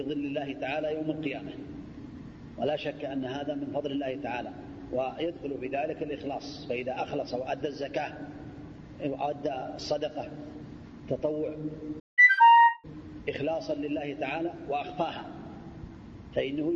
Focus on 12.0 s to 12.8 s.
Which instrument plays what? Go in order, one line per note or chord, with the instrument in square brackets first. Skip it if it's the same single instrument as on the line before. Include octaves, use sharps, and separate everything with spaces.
[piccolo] B6
G6
A#5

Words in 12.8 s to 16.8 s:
إخلاصا لله تعالى وأخفاها. فإنه